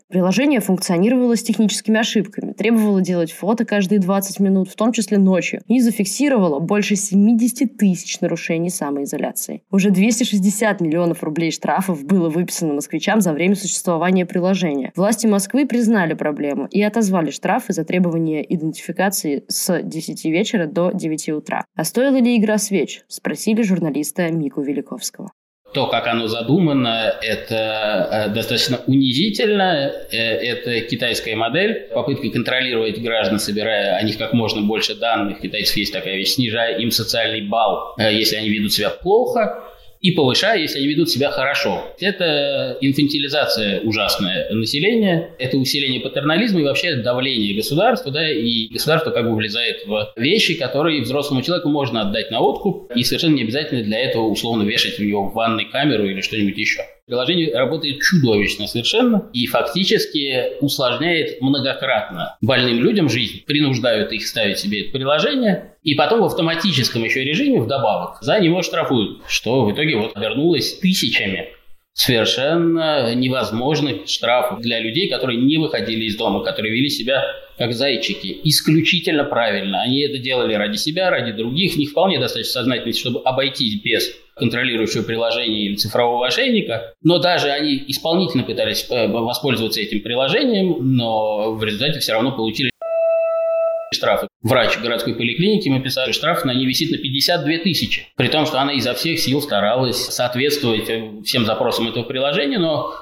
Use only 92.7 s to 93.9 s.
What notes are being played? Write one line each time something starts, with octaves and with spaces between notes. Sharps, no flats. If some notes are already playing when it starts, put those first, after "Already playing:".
E5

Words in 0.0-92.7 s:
Приложение функционировало с техническими ошибками, требовало делать фото каждые 20 минут, в том числе ночью, и зафиксировало больше 70 тысяч нарушений самоизоляции. Уже 260 миллионов рублей штрафов было выписано москвичам за время существования приложения. Власти Москвы признали проблему и отозвали штрафы за требование идентификации трансляции с 10 вечера до 9 утра. А стоила ли игра свеч? Спросили журналиста Мику Великовского. То, как оно задумано, это э, достаточно унизительно. Э, это китайская модель, попытка контролировать граждан, собирая о них как можно больше данных. Китайцев есть такая вещь, снижая им социальный балл, э, если они ведут себя плохо и повышая, если они ведут себя хорошо. Это инфантилизация ужасная населения, это усиление патернализма и вообще давление государства, да, и государство как бы влезает в вещи, которые взрослому человеку можно отдать на откуп, и совершенно не обязательно для этого условно вешать у него в ванной камеру или что-нибудь еще. Приложение работает чудовищно совершенно и фактически усложняет многократно больным людям жизнь, принуждают их ставить себе это приложение, и потом в автоматическом еще режиме вдобавок за него штрафуют, что в итоге вот обернулось тысячами совершенно невозможных штрафов для людей, которые не выходили из дома, которые вели себя как зайчики, исключительно правильно. Они это делали ради себя, ради других. Не вполне достаточно сознательности, чтобы обойтись без контролирующего приложения или цифрового ошейника. Но даже они исполнительно пытались э, воспользоваться этим приложением, но в результате все равно получили